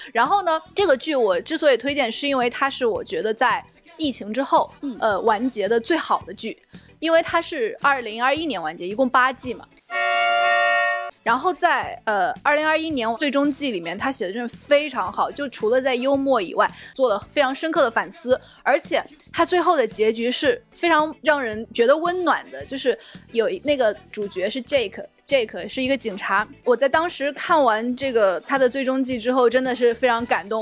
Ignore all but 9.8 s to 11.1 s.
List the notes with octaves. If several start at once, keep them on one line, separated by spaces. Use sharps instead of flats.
F#4 D5 F5
F#4